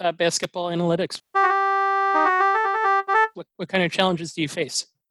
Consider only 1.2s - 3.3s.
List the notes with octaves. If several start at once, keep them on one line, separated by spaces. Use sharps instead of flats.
G4
F#4
G4
D#4
F#4
G4
A4
G4
A4
G4
G4
A4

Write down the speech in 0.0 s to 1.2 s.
uh, basketball analytics?